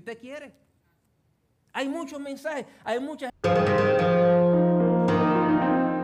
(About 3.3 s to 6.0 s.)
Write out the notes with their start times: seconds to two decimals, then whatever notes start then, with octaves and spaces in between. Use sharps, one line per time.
3.44 F3 G#4
3.55 D#3
3.67 C3
3.78 D#3
3.99 F3
4.53 D#4
4.80 A#3
5.08 D#3 A#3
5.21 D#4
5.35 F4
5.48 D#4
5.62 C4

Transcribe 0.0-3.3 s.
usted quiere. Hay muchos mensajes, hay mucha